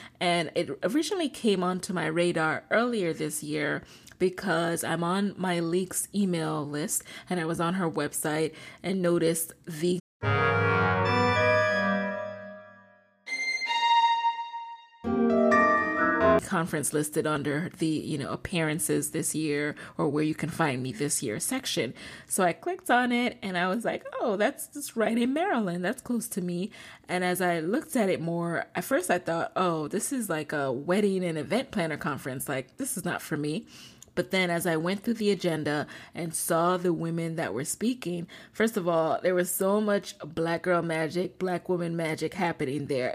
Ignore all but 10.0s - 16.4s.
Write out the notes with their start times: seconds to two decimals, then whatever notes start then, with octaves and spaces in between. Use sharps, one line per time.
10.23 G#2 C#3 E3 F#3 C#4 A#4
10.66 F#2
11.05 B3 B4 A5 B5 D6 A6
11.36 D#5 G#6
11.68 G3 A#3 G4
13.28 C7
13.66 A#5
15.04 A#3 C4 G4
15.30 D#5 E5
15.51 D#4 A4 D6 A6 A#6
15.77 D#4
15.97 C4 E4 A#4 E6 F#6 G#6
16.20 F2 C4 G#4 E5 C6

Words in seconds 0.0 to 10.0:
And it originally came onto my radar earlier this year because I'm on Myleik's email list and I was on her website and noticed the